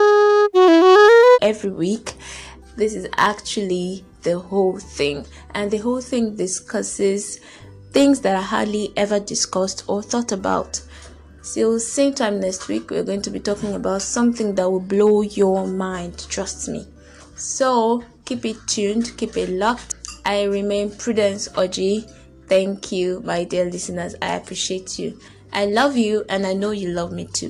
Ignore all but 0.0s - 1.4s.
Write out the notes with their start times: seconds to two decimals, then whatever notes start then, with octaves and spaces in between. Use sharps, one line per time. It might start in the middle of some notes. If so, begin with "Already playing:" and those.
Already playing: G#4
0.54 F#4
0.68 E4
0.82 F#4
0.96 G#4
1.09 A#4
1.23 B4